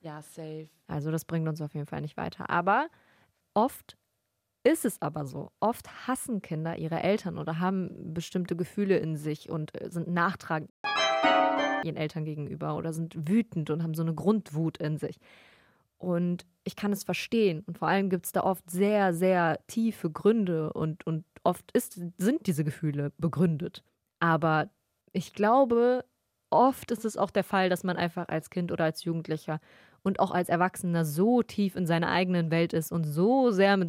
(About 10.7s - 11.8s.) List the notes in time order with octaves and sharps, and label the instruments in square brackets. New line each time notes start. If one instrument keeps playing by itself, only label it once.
[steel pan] G#5 D6
E5 G5 C6 E6
C#4 D#4 E5 F#5 A#5 D#6
D5 G5 C6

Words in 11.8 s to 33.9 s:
ihren Eltern gegenüber oder sind wütend und haben so eine Grundwut in sich. Und ich kann es verstehen. Und vor allem gibt es da oft sehr, sehr tiefe Gründe und, und oft ist, sind diese Gefühle begründet. Aber ich glaube, oft ist es auch der Fall, dass man einfach als Kind oder als Jugendlicher und auch als Erwachsener so tief in seiner eigenen Welt ist und so sehr mit